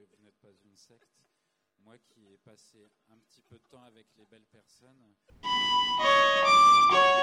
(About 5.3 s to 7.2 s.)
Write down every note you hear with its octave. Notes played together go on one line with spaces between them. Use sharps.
B5
C#5 D#5
D6
F#4 C#5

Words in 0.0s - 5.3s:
vous n'êtes pas une secte. Moi qui ai passé un petit peu de temps avec les belles personnes,